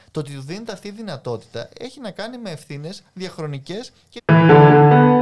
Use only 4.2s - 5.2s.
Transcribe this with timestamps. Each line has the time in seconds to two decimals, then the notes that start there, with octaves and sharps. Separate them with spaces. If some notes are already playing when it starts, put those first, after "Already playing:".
4.29 E3
4.49 D3
4.70 D3
4.91 B3